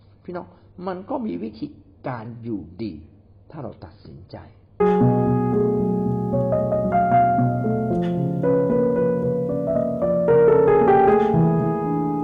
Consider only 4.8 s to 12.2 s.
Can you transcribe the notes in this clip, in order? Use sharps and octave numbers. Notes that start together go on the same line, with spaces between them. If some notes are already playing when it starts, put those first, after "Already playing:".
Already playing: F#3 G#4
B2
B2
A3 G#4
F#3
B2
B2 C#5
D#5
A3
D#5
F#3
F5
B2 F5
B2
A3
F3
C#3
C#4 B4
A#3 B4
F3 B4
C#3 B4
C#4 D5
E5
A#3 D#5
F3 D5
C#3 A#4
A4
C#4
G#4
A#3
G4
A3 G#4
E3
E3
D4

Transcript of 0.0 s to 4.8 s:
พี่น้องมันก็มีวิธีการอยู่ดีถ้าเราตัดสินใจ